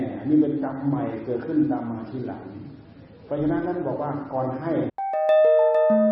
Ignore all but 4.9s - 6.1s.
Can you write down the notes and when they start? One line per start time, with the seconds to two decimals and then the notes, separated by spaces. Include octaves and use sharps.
4.98 G5
5.13 D#5
5.29 D#5
5.45 A#4
5.59 A5
5.75 D#5
5.90 A3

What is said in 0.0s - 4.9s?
อันนี้เป็นกรรมใหม่เกิดขึ้นตามมาทีหลังเพราะฉะนั้นท่านบอกว่าก่อนให้